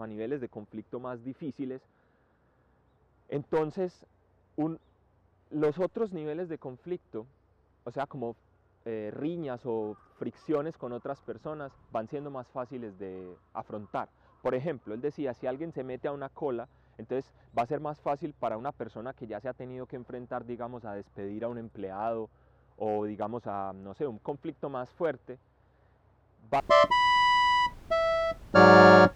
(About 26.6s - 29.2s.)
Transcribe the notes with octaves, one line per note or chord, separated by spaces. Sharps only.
D5 E5 C6
B5
E5
G#2 F#3 C#5 D5 F6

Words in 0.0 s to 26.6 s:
o a niveles de conflicto más difíciles, entonces los otros niveles de conflicto, o sea, como eh, riñas o fricciones con otras personas, van siendo más fáciles de afrontar. Por ejemplo, él decía, si alguien se mete a una cola, entonces va a ser más fácil para una persona que ya se ha tenido que enfrentar, digamos, a despedir a un empleado o digamos a, no sé, un conflicto más fuerte, va